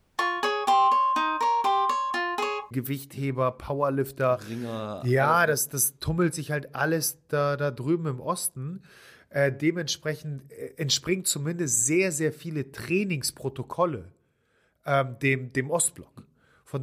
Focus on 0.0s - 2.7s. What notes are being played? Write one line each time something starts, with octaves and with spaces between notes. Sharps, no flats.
F4 C#6
G#4 C#5
G4 C6
C#5
D#4
A#4 C#5
G4 C6
C#5
F4
G#4 C#5